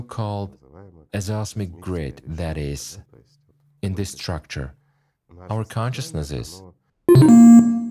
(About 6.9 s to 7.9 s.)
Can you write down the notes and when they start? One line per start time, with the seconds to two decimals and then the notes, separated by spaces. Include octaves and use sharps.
7.09 F4
7.15 C3
7.22 D#4
7.29 A#3